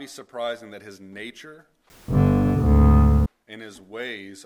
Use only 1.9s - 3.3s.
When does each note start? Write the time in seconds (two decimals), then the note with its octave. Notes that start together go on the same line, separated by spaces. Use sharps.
2.09 G1 D3
2.59 G#1 D2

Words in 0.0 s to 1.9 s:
be surprising that his nature